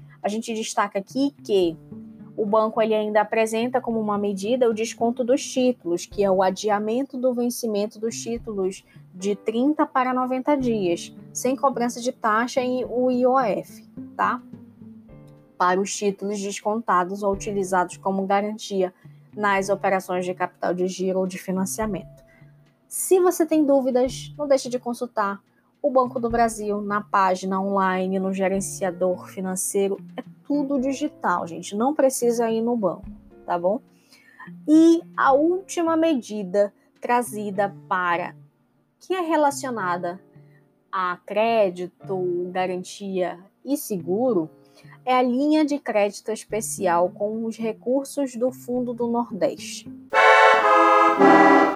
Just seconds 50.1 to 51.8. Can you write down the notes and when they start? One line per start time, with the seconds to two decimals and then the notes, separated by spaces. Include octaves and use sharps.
50.14 A4 C5 C#5 E5 F#5 A5
50.61 E4 G#4 C5
51.19 D#3 G3 B3 C#4 E4 G4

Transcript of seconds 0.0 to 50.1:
A gente destaca aqui que o banco ele ainda apresenta como uma medida o desconto dos títulos, que é o adiamento do vencimento dos títulos de 30 para 90 dias, sem cobrança de taxa e o IOF, tá? Para os títulos descontados ou utilizados como garantia nas operações de capital de giro ou de financiamento. Se você tem dúvidas, não deixe de consultar o Banco do Brasil na página online, no gerenciador financeiro. É tudo digital, gente. Não precisa ir no banco, tá bom? E a última medida trazida para que é relacionada a crédito, garantia e seguro é a linha de crédito especial com os recursos do Fundo do Nordeste,